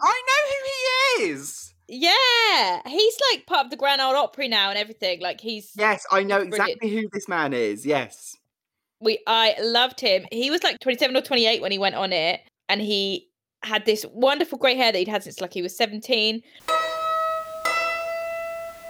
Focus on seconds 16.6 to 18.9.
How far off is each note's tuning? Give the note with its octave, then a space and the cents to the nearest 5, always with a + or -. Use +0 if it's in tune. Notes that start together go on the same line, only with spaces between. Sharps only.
E5 -40
E5 +20